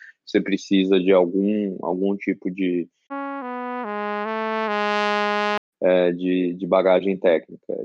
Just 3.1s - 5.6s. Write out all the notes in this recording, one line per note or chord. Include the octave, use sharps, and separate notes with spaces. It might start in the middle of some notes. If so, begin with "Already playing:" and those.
Already playing: C#4
B3
G#3
A3
G#3